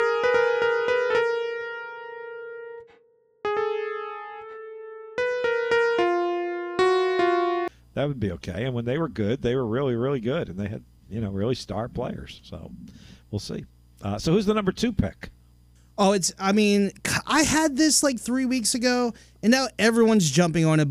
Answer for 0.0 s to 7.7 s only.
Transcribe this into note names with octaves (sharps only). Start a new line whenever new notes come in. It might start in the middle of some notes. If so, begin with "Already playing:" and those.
Already playing: G#4 A#4
B4
A#4
A#4
B4
A4
A#4
G#4
A4
B4
A#4
A#4
F4
F#4
F4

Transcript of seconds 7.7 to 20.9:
that would be okay. And when they were good, they were really, really good, and they had, you know, really star players. So we'll see. Uh, so who's the number two pick? Oh, it's. I mean, I had this like three weeks ago, and now everyone's jumping on it.